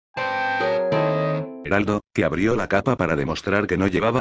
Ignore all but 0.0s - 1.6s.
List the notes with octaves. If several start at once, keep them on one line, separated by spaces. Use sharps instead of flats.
C4 B4 C5 D5 G5 A5
F#3 G#4 A#4 C#5
D#2 D#3 C4 E4 A4 D#5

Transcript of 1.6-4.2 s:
heraldo, que abrió la capa para demostrar que no llevaba